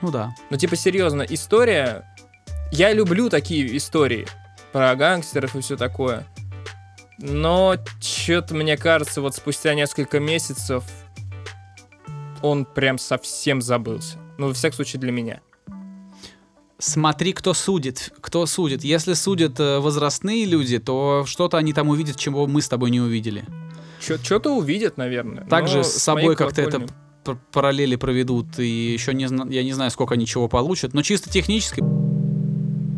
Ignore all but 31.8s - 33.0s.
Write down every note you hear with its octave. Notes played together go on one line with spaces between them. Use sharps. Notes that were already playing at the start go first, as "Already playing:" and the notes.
C3 D#3 G3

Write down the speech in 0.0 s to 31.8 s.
Ну да. Ну, типа, серьезно, история... Я люблю такие истории про гангстеров и все такое. Но что-то, мне кажется, вот спустя несколько месяцев он прям совсем забылся. Ну, во всяком случае, для меня. Смотри, кто судит. Кто судит. Если судят э, возрастные люди, то что-то они там увидят, чего мы с тобой не увидели. Что-то увидят, наверное. Также с собой как-то это параллели проведут, и еще не я не знаю, сколько они чего получат, но чисто технически